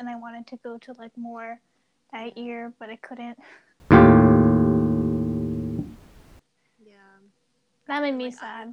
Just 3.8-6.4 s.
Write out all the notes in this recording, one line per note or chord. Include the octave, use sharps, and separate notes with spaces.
D#2 A2 F4 G4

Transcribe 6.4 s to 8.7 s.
yeah That made And, me like, I- sad.